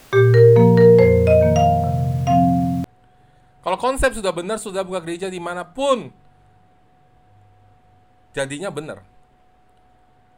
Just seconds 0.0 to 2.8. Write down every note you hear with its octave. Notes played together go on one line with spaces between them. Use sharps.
A#2 G4
A#4
F3 A#3
A#4
F2 C5
D#5
D#3 A#3
F5
C3
F3 C4 F5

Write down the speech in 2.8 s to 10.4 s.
Kalau konsep sudah benar, sudah buka gereja di mana pun, jadinya benar.